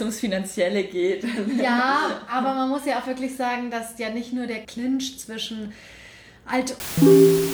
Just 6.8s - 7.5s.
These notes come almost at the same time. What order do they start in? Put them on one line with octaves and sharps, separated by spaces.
E3 C#4 G4